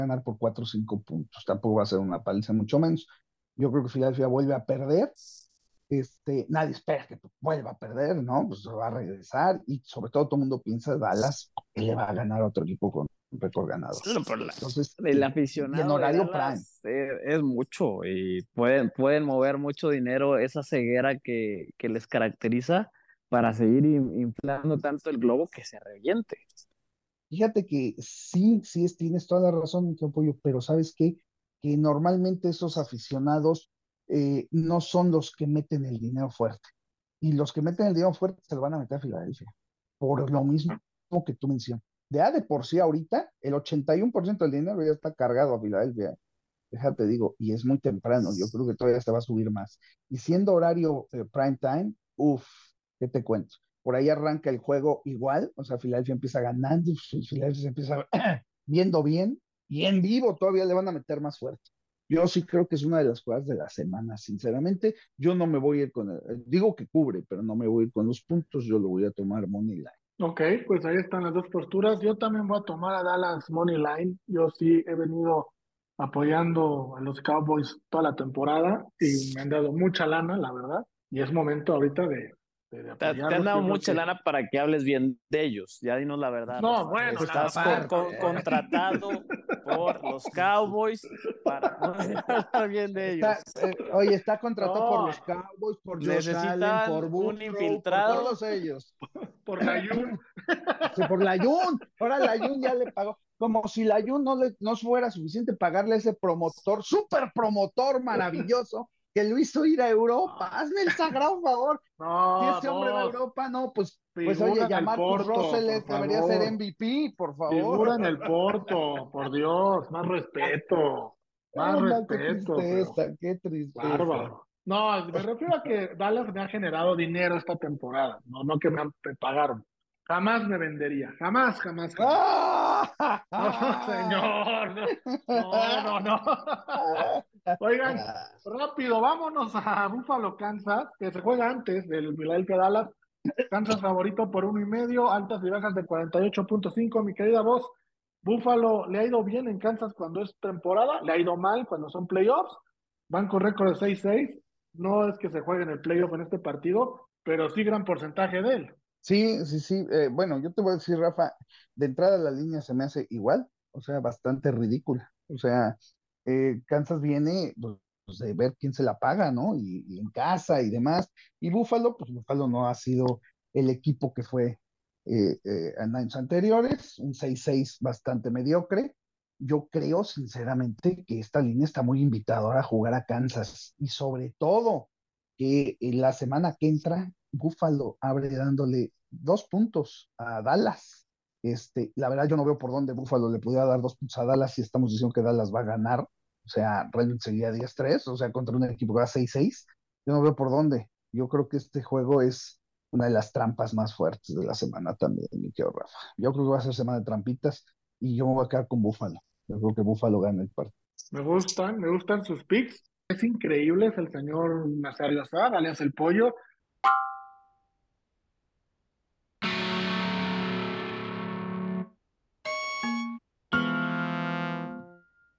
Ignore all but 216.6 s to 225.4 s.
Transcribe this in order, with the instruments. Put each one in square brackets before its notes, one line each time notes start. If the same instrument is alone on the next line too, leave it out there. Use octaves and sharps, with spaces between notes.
[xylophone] G5 C6 D6 E6 F6
[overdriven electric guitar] F#3 A3
[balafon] D#5 [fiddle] C#6
[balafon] A#3
[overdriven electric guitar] E3 [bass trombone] F3 [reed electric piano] G#3 B3 C#6 [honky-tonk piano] F6